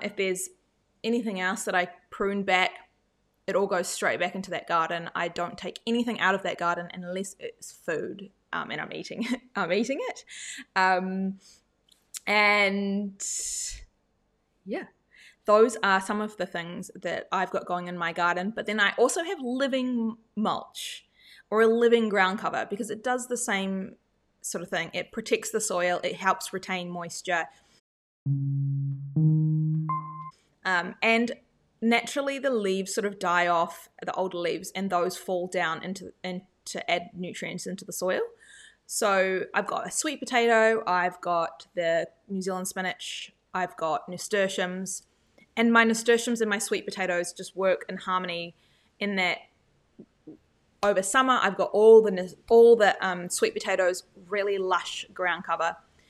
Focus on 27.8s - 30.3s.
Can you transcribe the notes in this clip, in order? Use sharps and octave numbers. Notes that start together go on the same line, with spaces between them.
C#3
D#3
C6